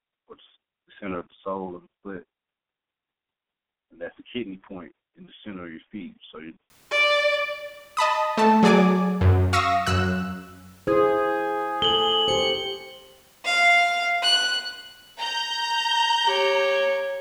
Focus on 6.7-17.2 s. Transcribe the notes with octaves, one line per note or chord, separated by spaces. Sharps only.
D5
D#5 A5 B5 D#6
A3 A4 A5
F#3 G#4 D5 G#5 D6
F#2
F5 C#6 D#6 E6 A#6
F#2 E6 F#6
E4 G#4 C5
A4 F#7 G7
G4 C5 C#7
F5
F#6
A#5 G6
G4 C#5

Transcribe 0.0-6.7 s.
or the center of the sole of the foot. And that's the kidney point in the center of your feet. So